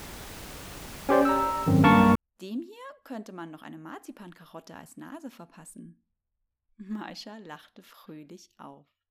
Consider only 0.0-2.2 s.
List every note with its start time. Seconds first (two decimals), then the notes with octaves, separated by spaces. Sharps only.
1.09 C#4 G4 C5 D5
1.25 A#5 E6
1.66 G#1 F#2 C4
1.83 B1 G2 A#3 A#4 A5 C#6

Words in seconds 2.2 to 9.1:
dem hier könnte man noch eine Marzipankarotte als Nase verpassen. Maisha lachte fröhlich auf